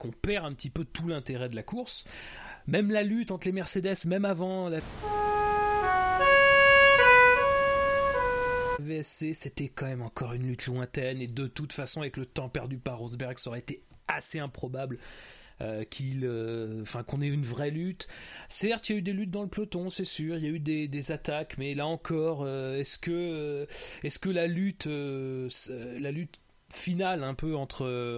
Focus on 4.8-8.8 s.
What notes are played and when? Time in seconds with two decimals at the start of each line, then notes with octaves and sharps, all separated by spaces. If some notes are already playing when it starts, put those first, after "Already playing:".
5.03 G#4
5.82 F#4
6.20 C#5
6.98 B4
7.36 C#5
8.14 B4